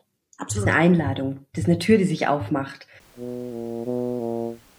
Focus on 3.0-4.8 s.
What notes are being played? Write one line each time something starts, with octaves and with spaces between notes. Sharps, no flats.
B2
A#2
B2
A#2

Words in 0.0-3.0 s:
Absolut. Das ist eine Einladung. Das ist eine Tür, die sich aufmacht.